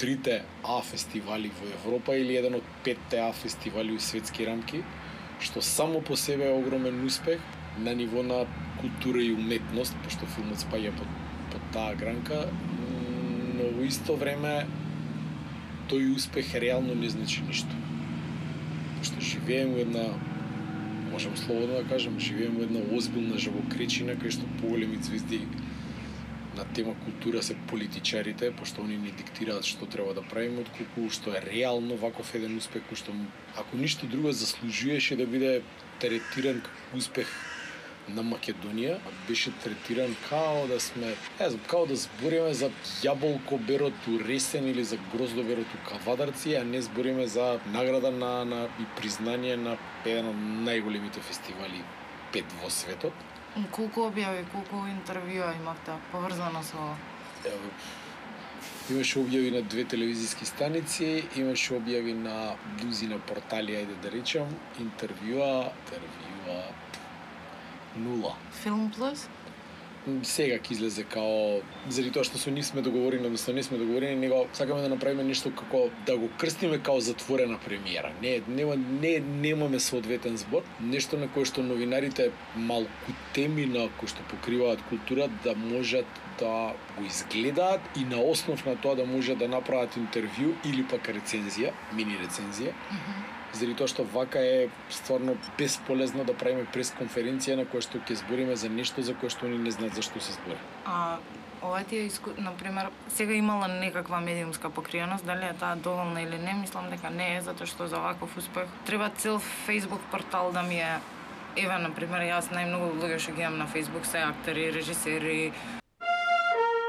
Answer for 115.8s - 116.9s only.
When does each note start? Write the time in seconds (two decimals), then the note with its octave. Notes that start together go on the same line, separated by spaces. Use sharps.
116.03 F5
116.56 A#4